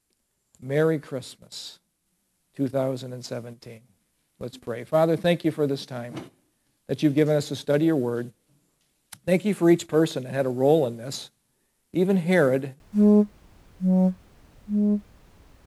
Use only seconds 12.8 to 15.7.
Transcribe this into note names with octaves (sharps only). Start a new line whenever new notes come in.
G#3
F#3
G#3